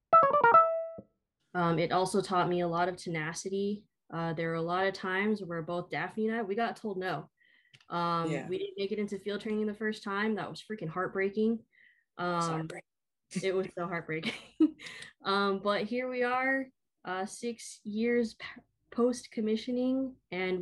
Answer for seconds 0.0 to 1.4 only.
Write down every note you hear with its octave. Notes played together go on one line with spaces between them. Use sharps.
E5
C#5
D5
A#4
E5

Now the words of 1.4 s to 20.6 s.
Um, it also taught me a lot of tenacity. Uh, there were a lot of times where both Daphne and I, we got told no. Um, yeah. We didn't make it into field training the first time. That was freaking heartbreaking. Um, it was so heartbreaking. um, but here we are, uh, six years p- post commissioning, and